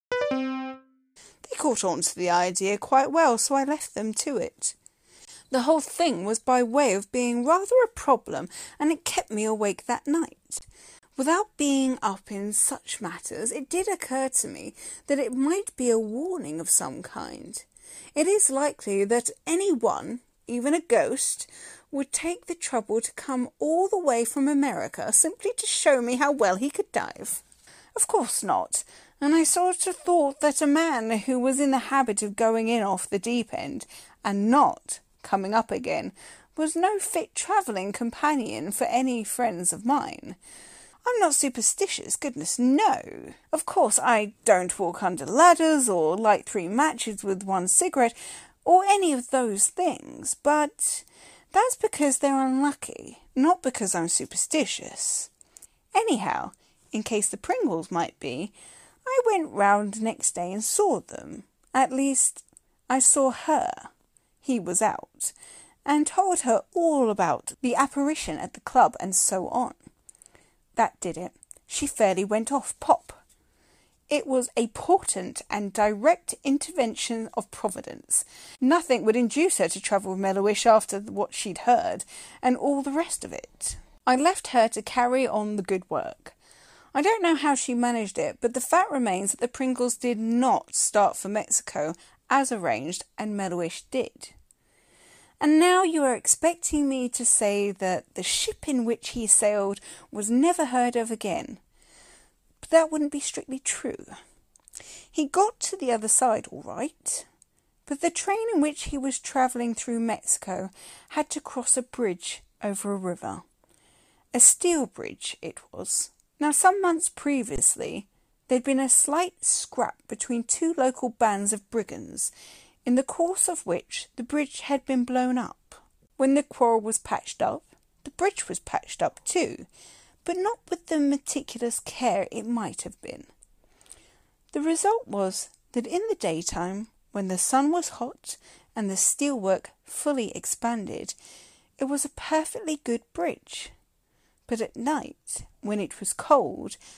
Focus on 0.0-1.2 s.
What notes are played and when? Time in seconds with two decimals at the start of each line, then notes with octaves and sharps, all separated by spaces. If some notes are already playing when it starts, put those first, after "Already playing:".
0.12 B4
0.21 D5
0.31 C4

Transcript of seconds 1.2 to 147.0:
They caught on to the idea quite well, so I left them to it. The whole thing was by way of being rather a problem, and it kept me awake that night. Without being up in such matters, it did occur to me that it might be a warning of some kind. It is likely that any one, even a ghost, would take the trouble to come all the way from America simply to show me how well he could dive. Of course not, and I sort of thought that a man who was in the habit of going in off the deep end and not coming up again was no fit travelling companion for any friends of mine. I'm not superstitious, goodness no. Of course, I don't walk under ladders or light three matches with one cigarette or any of those things, but that's because they're unlucky, not because I'm superstitious. Anyhow, in case the Pringles might be, I went round next day and saw them. At least, I saw her. He was out, and told her all about the apparition at the club and so on. That did it. She fairly went off pop. It was a portent and direct intervention of Providence. Nothing would induce her to travel with Melhuish after what she'd heard, and all the rest of it. I left her to carry on the good work. I don't know how she managed it, but the fact remains that the Pringles did not start for Mexico as arranged, and Melhuish did. And now you are expecting me to say that the ship in which he sailed was never heard of again. But that wouldn't be strictly true. He got to the other side all right, but the train in which he was travelling through Mexico had to cross a bridge over a river. A steel bridge it was. Now, some months previously, there'd been a slight scrap between two local bands of brigands in the course of which the bridge had been blown up. When the quarrel was patched up, the bridge was patched up too, but not with the meticulous care it might have been. The result was that in the daytime, when the sun was hot and the steelwork fully expanded, it was a perfectly good bridge. But at night, when it was cold